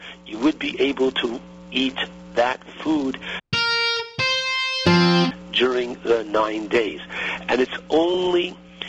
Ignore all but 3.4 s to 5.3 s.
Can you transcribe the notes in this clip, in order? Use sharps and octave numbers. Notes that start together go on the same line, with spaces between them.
A#4
C5
F3 C4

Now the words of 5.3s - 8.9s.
during the nine days. And it's only